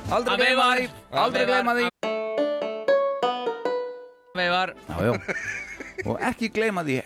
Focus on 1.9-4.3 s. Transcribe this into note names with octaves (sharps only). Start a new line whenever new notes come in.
A3
D4
A3
C#5
B3
A#4
B4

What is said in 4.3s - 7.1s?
Já og ekki gleyma því.